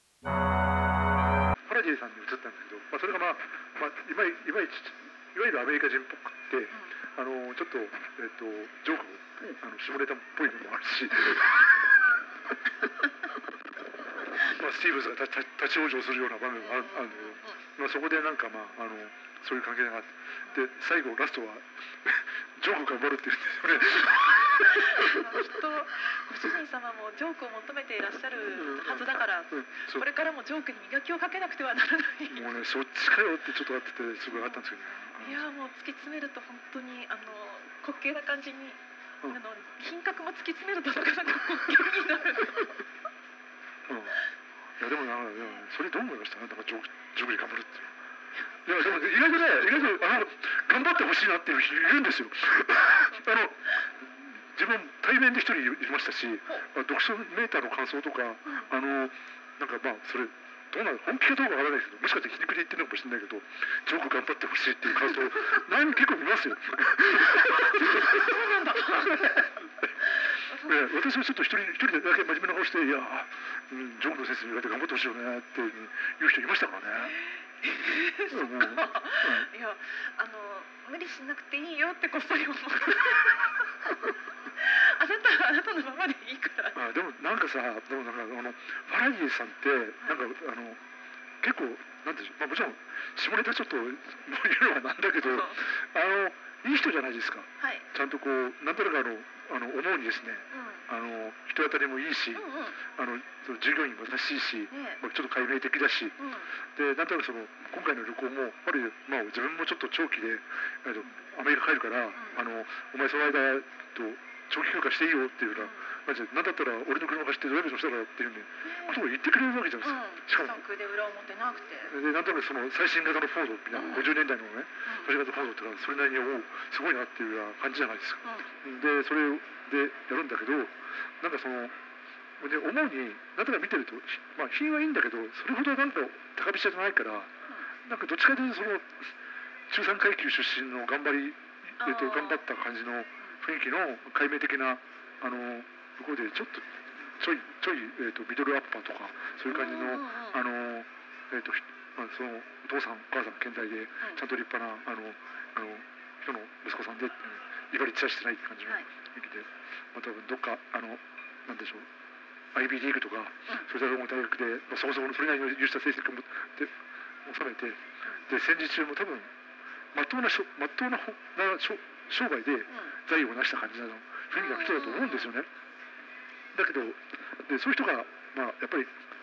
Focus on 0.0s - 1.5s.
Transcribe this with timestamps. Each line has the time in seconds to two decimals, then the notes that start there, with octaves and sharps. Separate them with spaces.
0.24 E2 C#3 F#3 F#5
1.17 G5